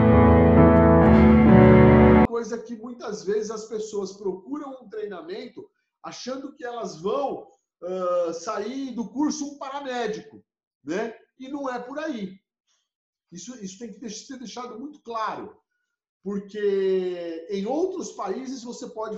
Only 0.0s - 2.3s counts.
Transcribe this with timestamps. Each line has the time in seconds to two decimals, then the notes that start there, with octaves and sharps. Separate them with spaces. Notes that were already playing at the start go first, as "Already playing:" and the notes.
Already playing: E2 A2 E3 B3 E4 A4
0.12 E2
0.57 E3 B3 E4 A4
1.01 D2 B2
1.45 B2 D3 F#3
1.91 D2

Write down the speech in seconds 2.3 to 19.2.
coisa que muitas vezes as pessoas procuram um treinamento achando que elas vão uh, sair do curso um paramédico, né? E não é por aí. Isso, isso tem que ser deixado muito claro, porque em outros países você pode